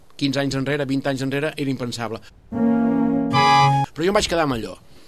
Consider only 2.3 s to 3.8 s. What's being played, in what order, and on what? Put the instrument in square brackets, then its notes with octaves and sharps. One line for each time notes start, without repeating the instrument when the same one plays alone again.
[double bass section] E3 A#3 C#4
[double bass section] C#3 [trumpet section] G#4 B5 D6 [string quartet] G#5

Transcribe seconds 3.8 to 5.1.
Però jo em vaig quedar amb allò.